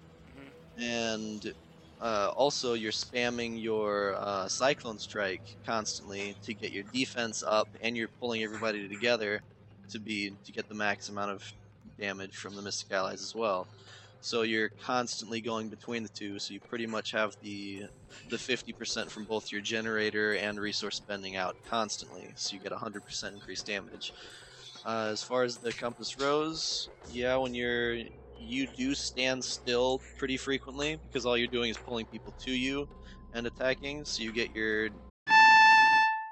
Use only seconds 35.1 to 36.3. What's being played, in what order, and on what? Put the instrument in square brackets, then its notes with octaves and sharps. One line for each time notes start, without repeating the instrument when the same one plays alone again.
[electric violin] A5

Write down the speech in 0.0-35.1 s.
Mhm. and uh, also you're spamming your uh, Cyclone Strike constantly to get your defense up, and you're pulling everybody together to be to get the max amount of damage from the Mystic Allies as well. So you're constantly going between the two, so you pretty much have the the 50% from both your generator and resource spending out constantly, so you get 100% increased damage. Uh, as far as the compass rose, yeah, when you're you do stand still pretty frequently because all you're doing is pulling people to you and attacking, so you get your